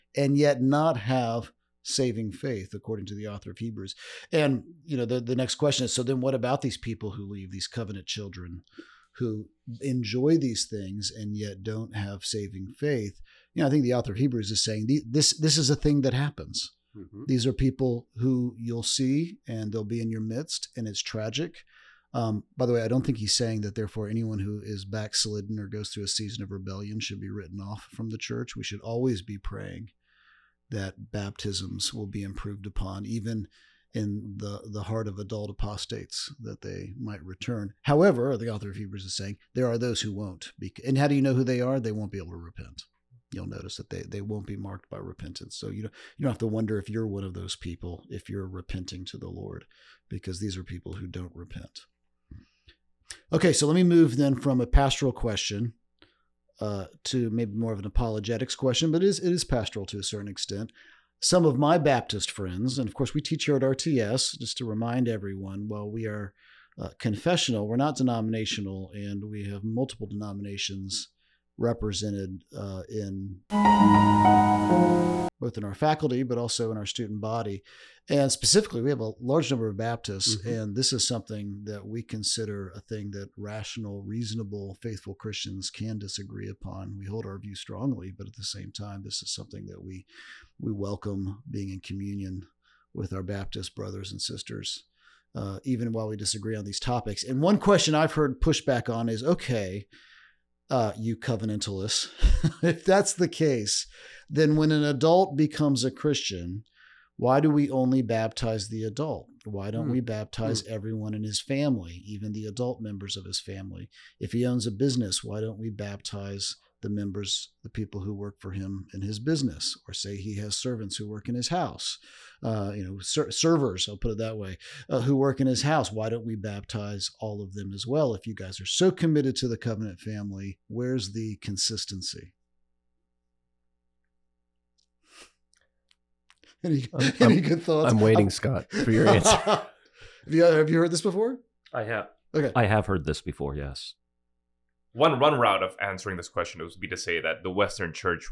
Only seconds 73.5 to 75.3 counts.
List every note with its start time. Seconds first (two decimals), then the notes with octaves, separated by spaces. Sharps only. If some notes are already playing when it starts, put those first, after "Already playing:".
Already playing: G#3 B5
73.65 A#5
73.80 G#2
73.94 A#5
74.25 D#4 F#5
74.70 F3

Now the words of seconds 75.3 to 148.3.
both in our faculty, but also in our student body. And specifically, we have a large number of Baptists, Mhm. and this is something that we consider a thing that rational, reasonable, faithful Christians can disagree upon. We hold our view strongly, but at the same time, this is something that we we welcome being in communion with our Baptist brothers and sisters, uh, even while we disagree on these topics. And one question I've heard pushback on is okay, uh, you covenantalists, if that's the case, then when an adult becomes a Christian, why do we only baptize the adult? Why don't Hmm. we baptize everyone in his family, even the adult members of his family? If he owns a business, why don't we baptize the members, the people who work for him in his business, or say he has servants who work in his house, uh, you know, ser- servers, I'll put it that way, uh, who work in his house. Why don't we baptize all of them as well? If you guys are so committed to the covenant family, where's the consistency? Any, I'm- any good thoughts? I'm waiting, Scott, for your answer. have, you, have you heard this before? I have. Okay. I have heard this before. Yes. One run route of answering this question would be to say that the Western Church